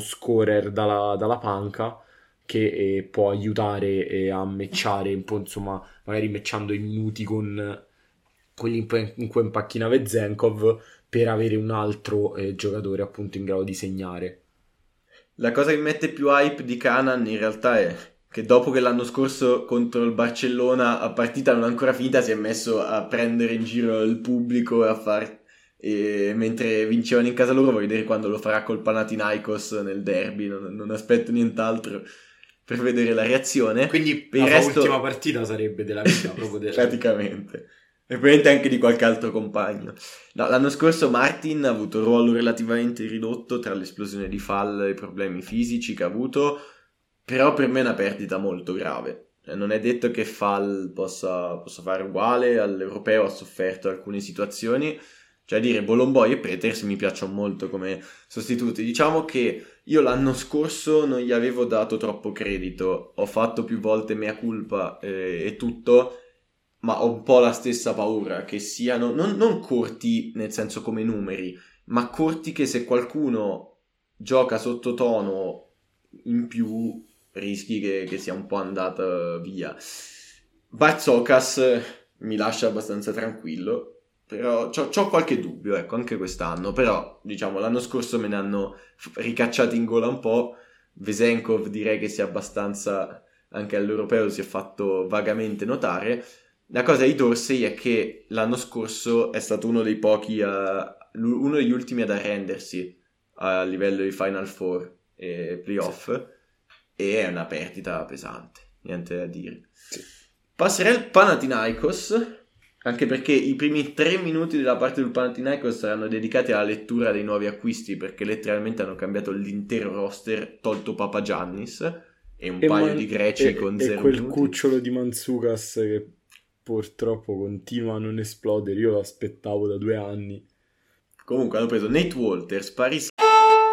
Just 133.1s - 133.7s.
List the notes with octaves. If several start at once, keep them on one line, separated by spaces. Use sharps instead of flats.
A4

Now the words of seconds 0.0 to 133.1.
scorer dalla, dalla panca che eh, può aiutare eh, a matchare un po' insomma magari matchando i minuti con quelli in cui impacchinava Zenkov per avere un altro eh, giocatore appunto in grado di segnare. La cosa che mette più hype di Canan in realtà è che dopo che l'anno scorso contro il Barcellona a partita non ancora finita si è messo a prendere in giro il pubblico e a far... E mentre vincevano in casa loro voglio vedere quando lo farà col Panathinaikos nel derby non, non aspetto nient'altro per vedere la reazione quindi Per la resto- ultima partita sarebbe della vita proprio della... praticamente e probabilmente anche di qualche altro compagno No, l'anno scorso Martin ha avuto un ruolo relativamente ridotto tra l'esplosione di fall e i problemi fisici che ha avuto, però per me è una perdita molto grave. Cioè, Non è detto che Fall possa, possa fare uguale, all'europeo ha sofferto alcune situazioni, cioè dire Bolomboy e Peters mi piacciono molto come sostituti. Diciamo che io l'anno scorso non gli avevo dato troppo credito, ho fatto più volte mea culpa eh, e tutto, ma ho un po' la stessa paura che siano non, non corti nel senso come numeri, ma corti che se qualcuno gioca sottotono in più rischi che, che sia un po' andata via. Barzokas mi lascia abbastanza tranquillo, però ho qualche dubbio, ecco, anche quest'anno, però diciamo l'anno scorso me ne hanno ricacciati in gola un po', Vesenkov direi che sia abbastanza, anche all'europeo si è fatto vagamente notare, la cosa di Dorsey è che l'anno scorso è stato uno dei pochi, a- uno degli ultimi ad arrendersi a livello di Final Four e playoff e è una perdita pesante, niente da dire. Passerei al Panathinaikos, anche perché i primi tre minuti della parte del Panathinaikos saranno dedicati alla lettura dei nuovi acquisti, perché letteralmente hanno cambiato l'intero roster, tolto Papagiannis e un E paio Man- di greci e- con e zero quel minuti. cucciolo di Mansukas che purtroppo continua a non esplodere. Io lo aspettavo da due anni. Comunque hanno preso Nate Walters, Paris